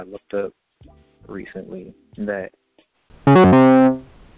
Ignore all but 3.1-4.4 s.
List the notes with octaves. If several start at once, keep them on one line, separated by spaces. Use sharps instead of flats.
C#3
F#3
F#2
C3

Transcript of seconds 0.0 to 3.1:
I looked up recently that